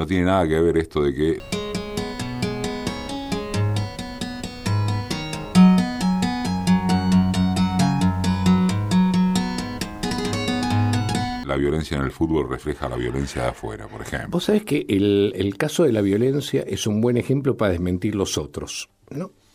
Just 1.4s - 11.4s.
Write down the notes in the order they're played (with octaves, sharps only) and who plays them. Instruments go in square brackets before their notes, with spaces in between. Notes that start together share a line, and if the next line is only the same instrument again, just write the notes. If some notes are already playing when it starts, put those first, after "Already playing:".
Already playing: [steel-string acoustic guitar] C#5
G#3
G#3
B3
B2
G#3
B3
G#2 C#5
C#4
G#3
G#2
B3
B3
B3
B3
G#2 B4
B3
D#3 C#5
G#2
F#3 D#5
B3
F#3 G#5
B3
F#2 G#5
F#3
F#2 F#5
F#2
F#2 F#5
F#3 F#5
C#3 G#5
F#2
F#3 B4
F#3
G#2
F#3
F#3
B3
G#2
G#2
B3 G#4
B4
G#4
G#2
C#5
B3
G#5
G#2
B2 F#5
G#5
B3 F#5